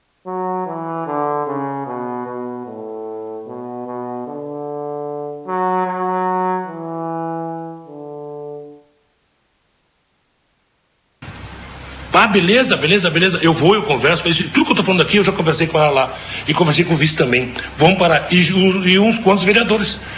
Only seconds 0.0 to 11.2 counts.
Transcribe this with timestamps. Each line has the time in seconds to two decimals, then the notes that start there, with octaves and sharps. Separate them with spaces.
0.26 F#3
0.66 E3
1.06 D3
1.46 C#3
1.86 B2
2.26 B2
2.67 A2
3.47 B2
3.86 B2
4.27 D3
5.47 F#3
5.87 F#3
6.67 E3
7.87 D3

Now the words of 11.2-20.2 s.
Ah, beleza, beleza, beleza. Eu vou, eu converso. Tudo que eu estou falando aqui, eu já conversei com ela lá. E conversei com o vice também. Vamos parar. E, e uns quantos vereadores